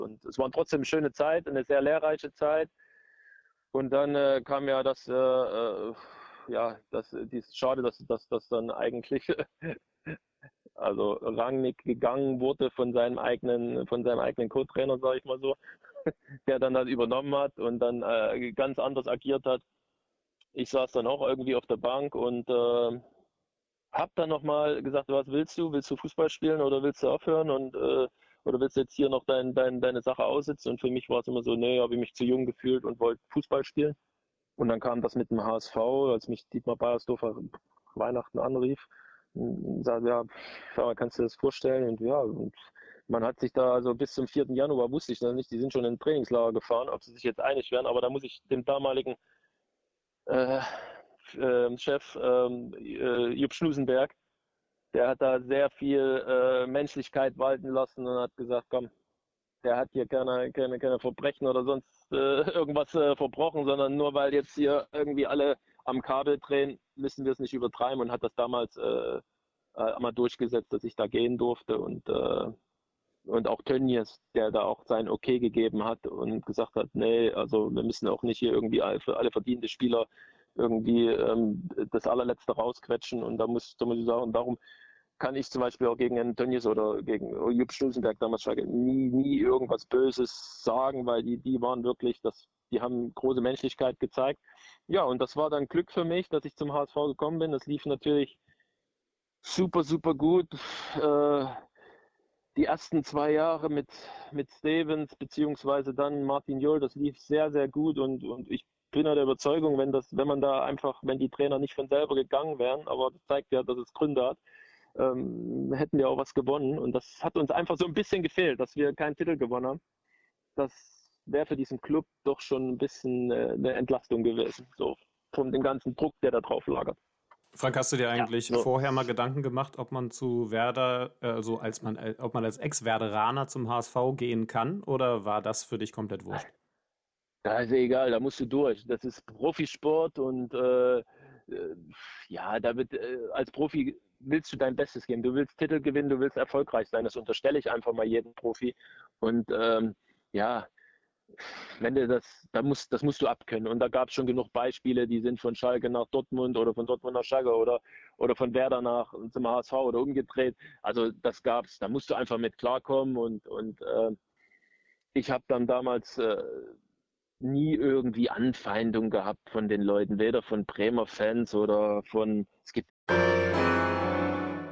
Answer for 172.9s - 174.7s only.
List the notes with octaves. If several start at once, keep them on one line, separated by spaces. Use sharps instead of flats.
F#2 F3 A#4 D5 G6
E3 G#3 C4 E4 G#4
F#3 D4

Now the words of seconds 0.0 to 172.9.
Und es war trotzdem eine schöne Zeit, eine sehr lehrreiche Zeit. Und dann äh, kam ja das, äh, äh ja, das, die ist schade, dass, dass das dann eigentlich also Rangnick gegangen wurde von seinem eigenen, von seinem eigenen Co-Trainer, sage ich mal so, der dann das übernommen hat und dann äh, ganz anders agiert hat. Ich saß dann auch irgendwie auf der Bank und hab dann nochmal gesagt, was willst du? Willst du Fußball spielen oder willst du aufhören? Und äh, oder willst du jetzt hier noch dein, dein, deine Sache aussitzen? Und für mich war es immer so, nee, habe ich mich zu jung gefühlt und wollte Fußball spielen. Und dann kam das mit dem HSV, als mich Dietmar Beiersdorfer Weihnachten anrief und sagte, ja, kannst du das vorstellen? Und ja, und man hat sich da, also bis zum 4. Januar wusste ich das nicht, die sind schon in Trainingslager gefahren, ob sie sich jetzt einig werden, aber da muss ich dem damaligen äh, äh, Chef ähm, äh, Jupp Schnusenberg, der hat da sehr viel äh, Menschlichkeit walten lassen und hat gesagt, komm, der hat hier keine, keine, keine Verbrechen oder sonst äh, irgendwas äh, verbrochen, sondern nur weil jetzt hier irgendwie alle am Kabel drehen, müssen wir es nicht übertreiben und hat das damals äh, äh, mal durchgesetzt, dass ich da gehen durfte und und auch Tönnies, der da auch sein Okay gegeben hat und gesagt hat, nee, also wir müssen auch nicht hier irgendwie für alle verdiente Spieler irgendwie ähm, das allerletzte rausquetschen und da muss, da muss ich sagen, darum kann ich zum Beispiel auch gegen Tönnies oder gegen Jupp Stulzenberg damals nie, nie irgendwas Böses sagen, weil die, die waren wirklich, das, die haben große Menschlichkeit gezeigt. Ja, und das war dann Glück für mich, dass ich zum HSV gekommen bin. Das lief natürlich super, super gut. Äh, die ersten zwei Jahre mit, mit Stevens beziehungsweise dann Martin Johl, das lief sehr, sehr gut und, und ich bin der Überzeugung, wenn das, wenn man da einfach, wenn die Trainer nicht von selber gegangen wären, aber das zeigt ja, dass es Gründe hat, ähm, hätten wir auch was gewonnen. Und das hat uns einfach so ein bisschen gefehlt, dass wir keinen Titel gewonnen haben. Das wäre für diesen Club doch schon ein bisschen äh, eine Entlastung gewesen, so von dem ganzen Druck, der da drauf lagert. Frank, hast du dir eigentlich ja, so. vorher mal Gedanken gemacht, ob man zu Werder, also als man, äh, ob man als Ex-Werderaner zum HSV gehen kann, oder war das für dich komplett wurscht? Da ist ja egal, da musst du durch. Das ist Profisport und äh, äh ja, da wird äh, als Profi willst du dein Bestes geben. Du willst Titel gewinnen, du willst erfolgreich sein. Das unterstelle ich einfach mal jedem Profi. Und ähm, ja, wenn du das, da musst, das musst du abkönnen. Und da gab es schon genug Beispiele, die sind von Schalke nach Dortmund oder von Dortmund nach Schalke oder, oder von Werder nach zum HSV oder umgedreht. Also das gab's. Da musst du einfach mit klarkommen und, und äh, ich habe dann damals äh, nie irgendwie Anfeindung gehabt von den Leuten, weder von Bremer Fans oder von, es gibt